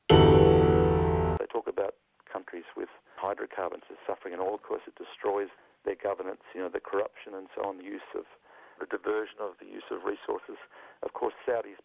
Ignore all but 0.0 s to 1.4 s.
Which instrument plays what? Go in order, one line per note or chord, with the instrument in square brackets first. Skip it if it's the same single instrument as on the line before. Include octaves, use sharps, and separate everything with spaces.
[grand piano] G1 E2 F#4 G4 A4 F#7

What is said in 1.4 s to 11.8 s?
They talk about countries with hydrocarbons as suffering an oil curse. It destroys their governance, you know, the corruption and so on, the use of the diversion of the use of resources. Of course, Saudi's